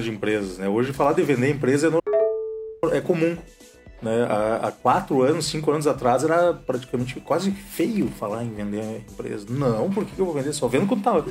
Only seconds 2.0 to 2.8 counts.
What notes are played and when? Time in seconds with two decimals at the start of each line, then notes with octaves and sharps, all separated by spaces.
2.07 G#4
2.13 E5
2.20 A4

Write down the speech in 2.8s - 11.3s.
é, é comum. Né? Há, há, quatro anos, cinco anos atrás, era praticamente quase feio falar em vender empresa. Não, por que eu vou vender? Só vendo quando tá,